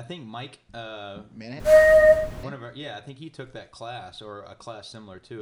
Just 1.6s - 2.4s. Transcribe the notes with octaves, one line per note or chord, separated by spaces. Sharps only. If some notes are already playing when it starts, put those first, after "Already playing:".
D#5